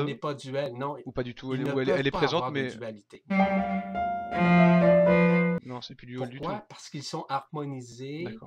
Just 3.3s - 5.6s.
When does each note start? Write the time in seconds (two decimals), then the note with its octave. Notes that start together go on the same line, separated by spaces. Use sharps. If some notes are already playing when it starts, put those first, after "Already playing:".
Already playing: G3 D5
3.40 G5
3.57 F5
3.95 F5
4.32 F3 F5
4.45 F5
4.57 E5
4.81 D5
5.06 F3 B4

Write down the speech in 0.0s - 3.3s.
eux n'est pas duel. Non, Ou pas du tout elle, est présente, mais dualité.